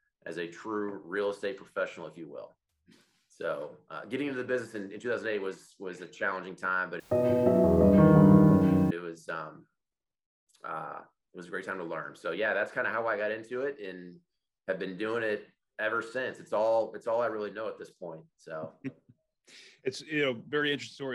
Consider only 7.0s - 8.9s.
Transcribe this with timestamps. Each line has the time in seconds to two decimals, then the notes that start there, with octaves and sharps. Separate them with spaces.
7.11 B2 D#5
7.29 B2
7.46 F#3 E5
7.63 E2
7.80 G2 D#5
7.98 D#3
8.15 G2
8.32 D#3
8.49 F#2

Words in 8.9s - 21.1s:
it was um, uh, it was a great time to learn. So yeah, that's kind of how I got into it and have been doing it ever since. It's all it's all I really know at this point. So it's you know very interesting story.